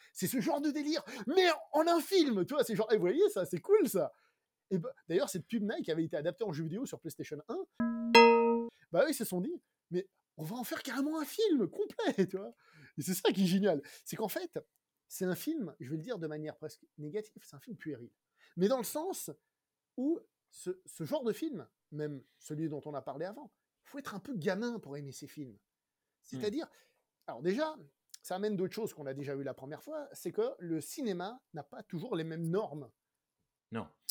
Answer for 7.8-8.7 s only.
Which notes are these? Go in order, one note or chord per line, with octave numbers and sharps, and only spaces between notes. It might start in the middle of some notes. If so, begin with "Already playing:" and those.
Already playing: A#3
A#3 A#4 A#5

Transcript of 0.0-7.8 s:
C'est ce genre de délire, mais en un film, tu vois. C'est genre, et eh, vous voyez ça, c'est cool ça. Et bah, d'ailleurs, cette pub Nike avait été adaptée en jeu vidéo sur PlayStation 1.